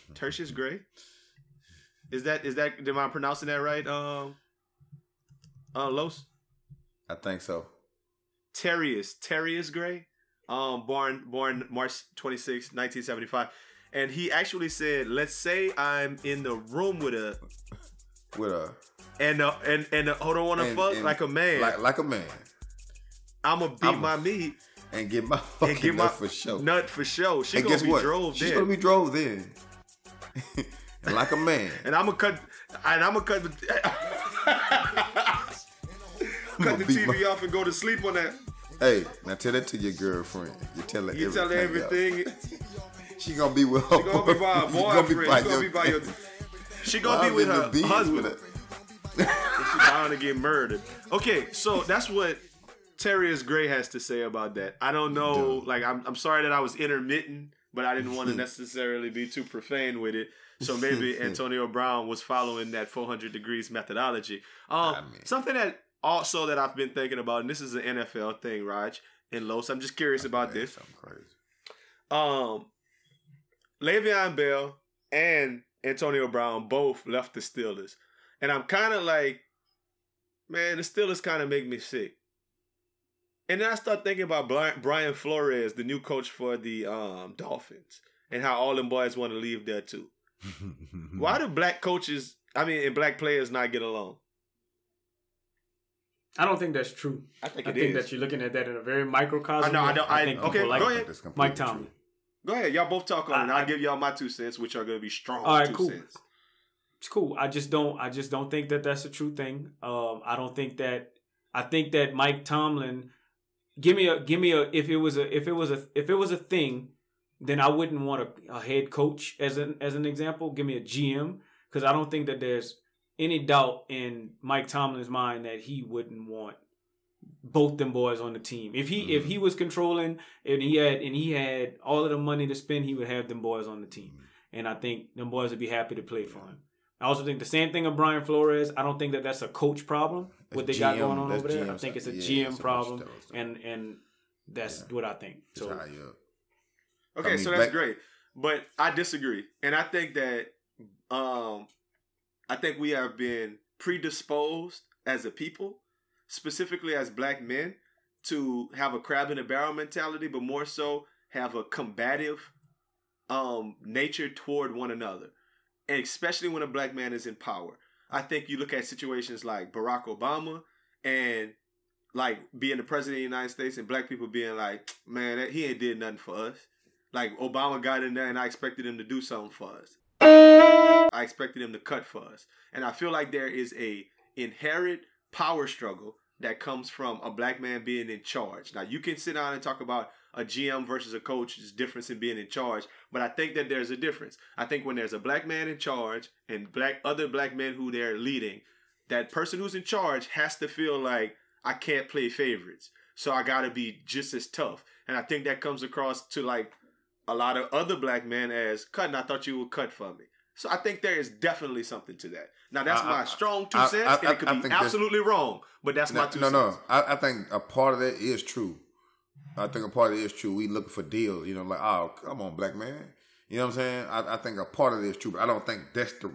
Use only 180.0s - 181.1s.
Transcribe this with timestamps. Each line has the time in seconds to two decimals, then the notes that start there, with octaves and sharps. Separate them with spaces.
180.21 D#4
180.60 E4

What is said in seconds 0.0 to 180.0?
Tertius Gray? Is that is that am I pronouncing that right? Um, uh, Los I think so. Terrius Terrius Gray, um, born born March 26, 1975, and he actually said, "Let's say I'm in the room with a With a and uh, and and uh, hold on, want to fuck and like a man. like like a man, I'm gonna beat I'm a- my meat." and get my and fucking get my nut for sure. nut for sure. She and gonna guess be what? drove She's there, gonna be drove then. and like a man. and I'm gonna cut, and I'm gonna cut the, cut the beat my- TV off and go to sleep on that. Hey, now tell that to your girlfriend. You tell her You tell her everything. everything. She gonna be with her. She gonna be by a you gonna be boyfriend. by She gonna be by your. She gonna be with her husband. with She's bound to get murdered. Okay, so that's what Terius Gray has to say about that. I don't know. Dude. Like, I'm, I'm sorry that I was intermittent, but I didn't want to necessarily be too profane with it. So maybe Antonio Brown was following that 400 degrees methodology. Um, I mean- something that also that I've been thinking about, and this is an NFL thing, Raj and Los. I'm just curious about this. Something crazy. Um, Le'Veon Bell and Antonio Brown both left the Steelers, and I'm kind of like, man, the Steelers kind of make me sick. And then I start thinking about Brian, Brian Flores, the new coach for the um, Dolphins, and how all them boys want to leave there too. Why do black coaches, I mean, and black players not get along? I don't think that's true. I think I it think is. that you're looking at that in a very microcosm. I know, I don't- I- think okay, like go ahead. That's completely Mike Tomlin. true. Go ahead, y'all both talk on it. and I- I'll I- give y'all my two cents, which are going to be strong All right, two cool. cents. It's cool. I just don't. I just don't think that that's a true thing. Um, I don't think that. I think that Mike Tomlin. Give me a. Give me a. If it was a. If it was a. If it was a thing, then I wouldn't want a, a head coach as an as an example. Give me a GM because I don't think that there's any doubt in Mike Tomlin's mind that he wouldn't want both them boys on the team. If he if he was controlling and he had and he had all of the money to spend, he would have them boys on the team. And I think them boys would be happy to play for him. I also think the same thing of Brian Flores. I don't think that that's a coach problem. what they That's got going on that's over there. I think it's a. Yeah, GM problem, you tell us. and and that's Yeah. what I think. So. Okay, I mean, so that's back- great. But I disagree. And I think that um I think we have been predisposed as a people, specifically as black men, to have a crab in a barrel mentality, but more so have a combative um nature toward one another. And especially when a black man is in power. I think you look at situations like Barack Obama and like being the president of the United States and black people being like, man, that, he ain't did nothing for us. Like Obama got in there and I expected him to do something for us.